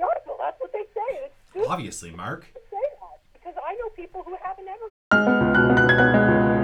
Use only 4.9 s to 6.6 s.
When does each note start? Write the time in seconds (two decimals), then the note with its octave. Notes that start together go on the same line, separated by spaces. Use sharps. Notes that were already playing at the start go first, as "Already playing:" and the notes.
5.11 G#3 F6
5.27 B3
5.40 C#2
5.55 B2 F#6
5.70 B3
5.77 F#6
5.84 B2
5.89 G#6
5.98 B3 F#6
6.14 G#3
6.28 C#2